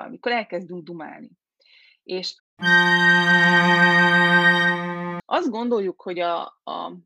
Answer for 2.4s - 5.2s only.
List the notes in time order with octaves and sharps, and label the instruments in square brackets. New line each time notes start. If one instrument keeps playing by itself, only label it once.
[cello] F3 [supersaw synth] G6 A#6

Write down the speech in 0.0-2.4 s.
amikor elkezdünk dumálni. És